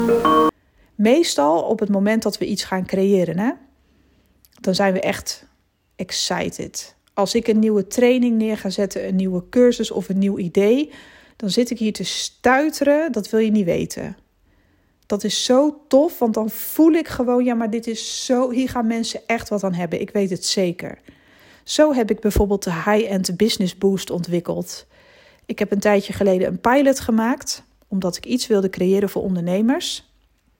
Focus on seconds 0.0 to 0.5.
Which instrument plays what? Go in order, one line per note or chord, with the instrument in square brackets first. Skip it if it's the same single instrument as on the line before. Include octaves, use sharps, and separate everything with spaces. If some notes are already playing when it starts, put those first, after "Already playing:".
Already playing: [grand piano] F3 A#3
[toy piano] A#4
[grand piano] D#4 [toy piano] C#6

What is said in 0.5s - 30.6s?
Meestal op het moment dat we iets gaan creëren, hè, dan zijn we echt excited. Als ik een nieuwe training neer ga zetten, een nieuwe cursus of een nieuw idee, dan zit ik hier te stuiteren. Dat wil je niet weten. Dat is zo tof, want dan voel ik gewoon, ja, maar dit is zo, hier gaan mensen echt wat aan hebben. Ik weet het zeker. Zo heb ik bijvoorbeeld de High-End Business Boost ontwikkeld. Ik heb een tijdje geleden een pilot gemaakt, omdat ik iets wilde creëren voor ondernemers